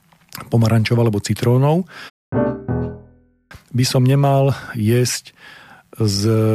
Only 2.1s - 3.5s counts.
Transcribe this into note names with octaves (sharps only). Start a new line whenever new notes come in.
C2 B2 A3 D4
E1 E2 B2